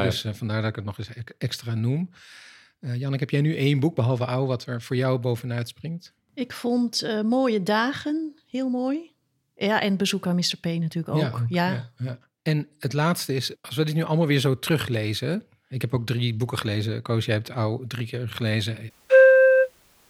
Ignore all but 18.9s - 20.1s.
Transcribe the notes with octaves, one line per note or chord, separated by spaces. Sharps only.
C5